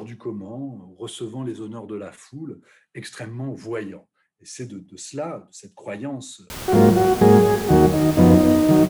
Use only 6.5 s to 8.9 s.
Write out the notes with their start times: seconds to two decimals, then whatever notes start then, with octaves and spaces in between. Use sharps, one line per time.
6.68 F#4
6.72 G#2 F#3 A#3 F4
6.96 F#4
7.21 G#2 F#3 A#3 G#4
7.69 D#2 D#3 F#3 A#3 F#4
7.94 D#4
8.17 F#2 F3 B3 D#4
8.69 D#3 F#3